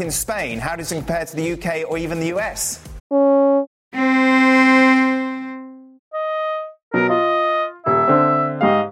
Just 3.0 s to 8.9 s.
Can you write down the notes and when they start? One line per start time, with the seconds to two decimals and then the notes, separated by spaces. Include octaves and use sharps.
3.11 C#4
3.95 C4 C5
6.14 D#5
6.94 B2 F#3 A#4
7.09 F4 D#5
7.86 D#1 E5
8.08 D3 C4
8.61 G#2 G4 D#5 F5